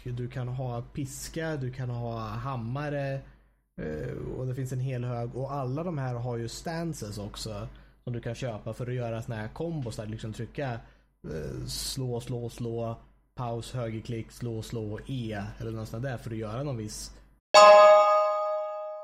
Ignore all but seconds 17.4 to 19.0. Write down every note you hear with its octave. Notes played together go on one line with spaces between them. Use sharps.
D#5 G#5 C6 D#6